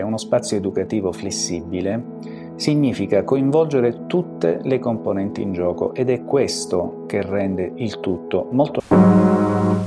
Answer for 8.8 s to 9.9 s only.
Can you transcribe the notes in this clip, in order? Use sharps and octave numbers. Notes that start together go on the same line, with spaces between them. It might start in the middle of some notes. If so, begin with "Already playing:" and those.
G#2 F#3 G3